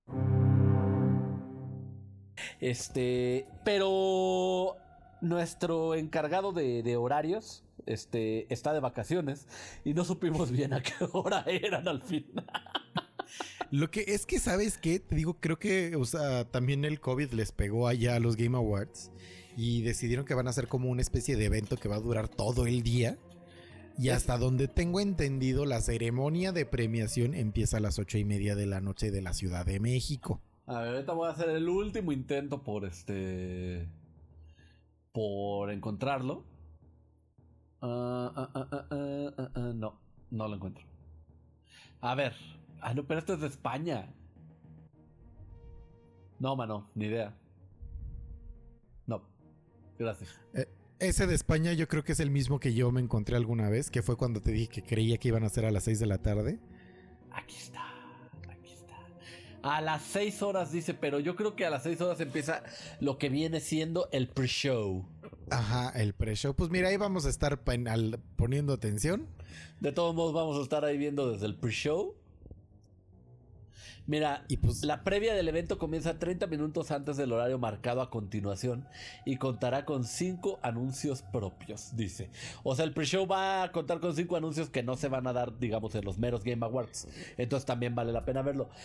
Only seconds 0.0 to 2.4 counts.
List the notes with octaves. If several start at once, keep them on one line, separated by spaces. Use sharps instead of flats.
G2 C3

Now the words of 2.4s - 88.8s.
Este, pero nuestro encargado de, de horarios este, está de vacaciones y no supimos bien a qué hora eran al final. Lo que es que, ¿sabes qué? Te digo, creo que, o sea, también el COVID les pegó allá a los Game Awards y decidieron que van a hacer como una especie de evento que va a durar todo el día. Y hasta donde tengo entendido, la ceremonia de premiación empieza a las ocho y media de la noche de la Ciudad de México. A ver, ahorita voy a hacer el último intento por este. por encontrarlo. Ah, ah, ah, no, no lo encuentro. A ver. Ah, no, pero esto es de España. No, mano, ni idea. No. Gracias. Ese de España yo creo que es el mismo que yo me encontré alguna vez, que fue cuando te dije que creía que iban a ser a las 6 de la tarde. Aquí está. Aquí está. A las 6 horas dice, pero yo creo que a las 6 horas empieza lo que viene siendo el pre-show. Ajá, el pre-show. Pues mira, ahí vamos a estar poniendo atención. De todos modos, vamos a estar ahí viendo desde el pre-show. Mira, Y pues- la previa del evento comienza 30 minutos antes del horario marcado a continuación y contará con 5 anuncios propios, dice. O sea, el pre-show va a contar con 5 anuncios que no se van a dar, digamos, en los meros Game Awards. Entonces también vale la pena verlo.